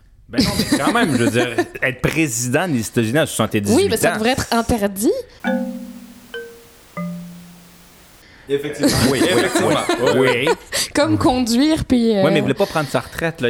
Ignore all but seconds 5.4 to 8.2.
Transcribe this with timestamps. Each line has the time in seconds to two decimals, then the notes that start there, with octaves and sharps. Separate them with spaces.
5.44 G3 A#3 B3 C5
6.34 A#4
6.97 F3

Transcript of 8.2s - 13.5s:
Effectivement. Oui, oui, Effectivement. Oui. oui. comme conduire, puis. euh, Ouais, mais il voulait pas prendre sa retraite, là.